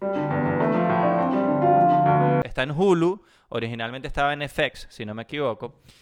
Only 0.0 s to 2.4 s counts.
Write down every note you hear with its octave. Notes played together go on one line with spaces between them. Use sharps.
G3
D3
E2
E2
A3
F3
A2
D4
C4
G3
D3
F4
F3
D3
D2
B3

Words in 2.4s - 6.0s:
Está en Hulu, originalmente estaba en FX, si no me equivoco.